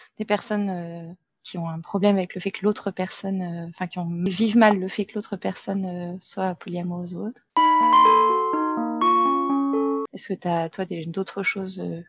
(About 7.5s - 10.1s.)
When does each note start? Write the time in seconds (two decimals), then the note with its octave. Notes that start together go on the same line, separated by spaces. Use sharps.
7.57 D#4 B5
7.81 A#3 B5
7.93 C6
8.05 A4
8.30 F#4
8.53 D#4
8.77 A#3
9.01 F4 C#6
9.25 C#4
9.50 C#4
9.73 A4